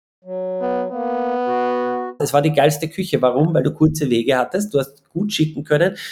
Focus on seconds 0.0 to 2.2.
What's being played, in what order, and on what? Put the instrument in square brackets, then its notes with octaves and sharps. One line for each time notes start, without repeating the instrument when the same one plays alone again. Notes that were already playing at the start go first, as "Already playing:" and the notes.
[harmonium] F#3
[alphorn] B3
[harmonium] A#3 [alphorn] B3
[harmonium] F#4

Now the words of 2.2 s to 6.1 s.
Es war die geilste Küche. Warum? Weil du kurze Wege hattest, du hast gut schicken können,